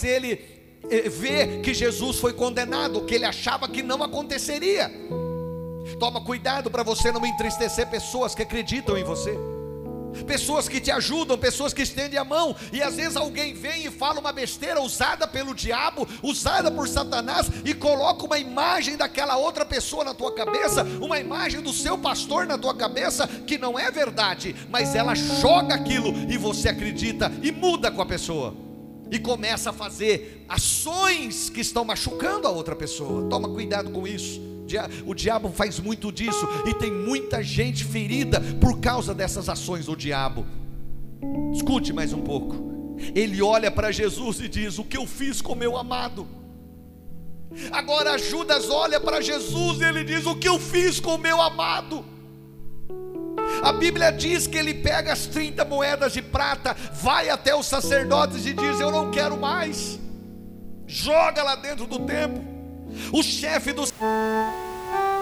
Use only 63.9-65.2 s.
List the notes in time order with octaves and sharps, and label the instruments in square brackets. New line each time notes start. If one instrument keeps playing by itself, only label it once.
[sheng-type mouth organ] A3 A5
F#4
G4 G5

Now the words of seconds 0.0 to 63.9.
ele eh, ver que Jesus foi condenado, que ele achava que não aconteceria. Toma cuidado para você não entristecer pessoas que acreditam em você pessoas que te ajudam, pessoas que estendem a mão, e às vezes alguém vem e fala uma besteira usada pelo diabo, usada por Satanás, e coloca uma imagem daquela outra pessoa na tua cabeça, uma imagem do seu pastor na tua cabeça, que não é verdade, mas ela joga aquilo e você acredita e muda com a pessoa. E começa a fazer ações que estão machucando a outra pessoa. Toma cuidado com isso. O diabo faz muito disso e tem muita gente ferida por causa dessas ações do diabo. Escute mais um pouco. Ele olha para Jesus e diz: O que eu fiz com meu amado? Agora Judas olha para Jesus e ele diz: O que eu fiz com meu amado? A Bíblia diz que ele pega as 30 moedas de prata, vai até os sacerdotes e diz: Eu não quero mais. Joga lá dentro do templo. O chefe dos